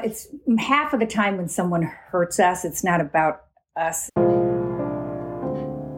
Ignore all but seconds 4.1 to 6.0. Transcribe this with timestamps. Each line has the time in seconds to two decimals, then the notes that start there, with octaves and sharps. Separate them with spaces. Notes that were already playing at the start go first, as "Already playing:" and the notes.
4.16 C2 A#2 F3 G#3 C4 F4
4.79 D4
5.42 D2 D3 G#3 C4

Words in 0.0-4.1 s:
It's half of the time when someone hurts us, it's not about us.